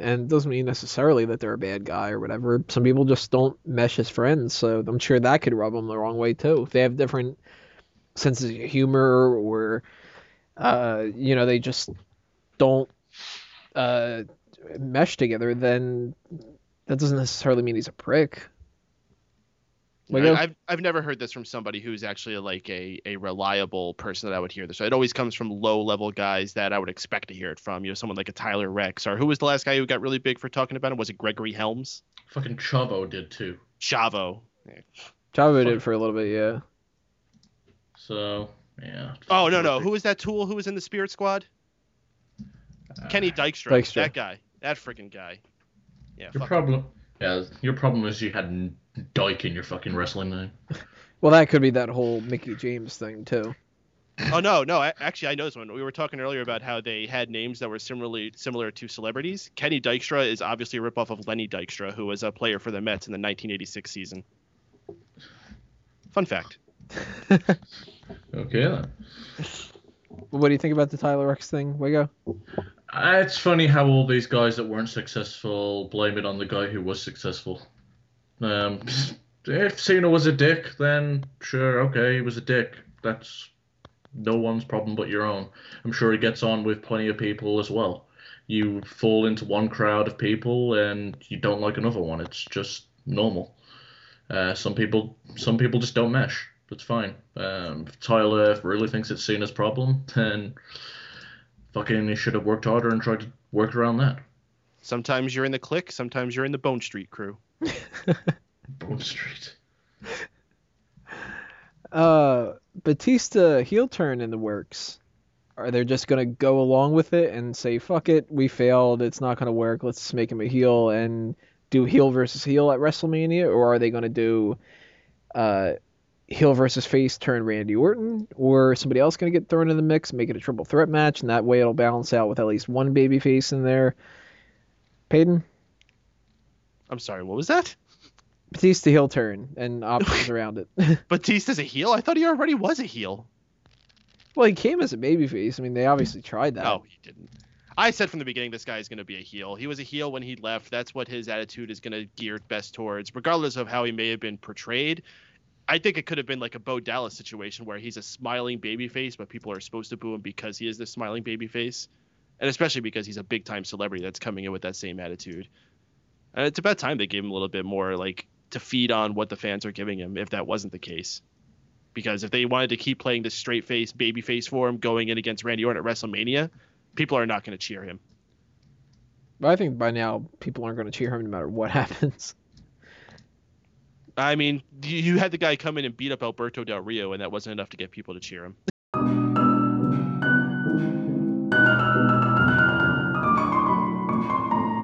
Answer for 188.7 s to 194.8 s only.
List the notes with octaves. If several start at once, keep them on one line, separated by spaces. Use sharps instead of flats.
B2 G#3 B3 D4 F#4 D#6
B2 G#3 B3 D4 F#4 E6
C#3 F#3 B3
C#3 F#3 B3 F#6
D#3 G#3 C4 E4
D#3 G#3 C4 E4
B2 G#3 B3 D#4 F#4 F#6
F6
E6
B2 G#3 B3 D#4 F#4
E6
E6
F2 C#3 F#3 B3 F6
F#6
F6
F6
F2 C#3 F#3 B3 F6
D#6
D3 F#3 A3 D6
C#6
C6
D3 F#3 A3 B5
A2 F3 A3 C4 C#6
C6
A2 F3 A3 C4 A#5